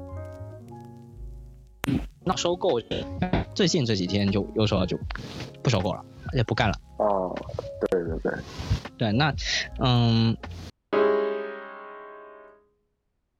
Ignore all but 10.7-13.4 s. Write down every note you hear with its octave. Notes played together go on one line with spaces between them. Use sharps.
G3 G#3 C#4 D#4 E4 G#4